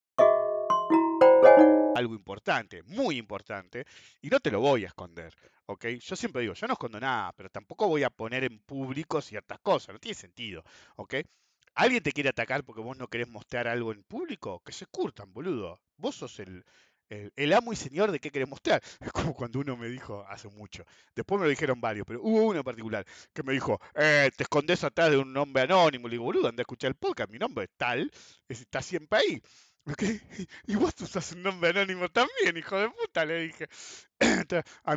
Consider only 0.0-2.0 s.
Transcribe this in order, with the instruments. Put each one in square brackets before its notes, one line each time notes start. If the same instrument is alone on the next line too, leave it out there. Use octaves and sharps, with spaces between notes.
[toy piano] F#4 G#4 D#5 E5 C#6
C6
E4 F#4 A#5
C5 D5 F#5 G5 A#5 B5
G#4 C5 C#5 D#5 F#5 G#5
D#4 D5 F#5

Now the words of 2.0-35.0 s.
algo importante, muy importante, y no te lo voy a esconder, ¿ok? Yo siempre digo, yo no escondo nada, pero tampoco voy a poner en público ciertas cosas, no tiene sentido, ¿ok? ¿Alguien te quiere atacar porque vos no querés mostrar algo en público? Que se curtan, boludo. Vos sos el, el, amo y señor de qué querés mostrar. Es como cuando uno me dijo hace mucho. Después me lo dijeron varios, pero hubo uno en particular que me dijo, eh, te escondes atrás de un nombre anónimo. Le digo, boludo, anda a escuchar el podcast, mi nombre es tal, es- está siempre ahí. ¿Ok? Y vos usas un nombre anónimo también, hijo de puta, le dije. A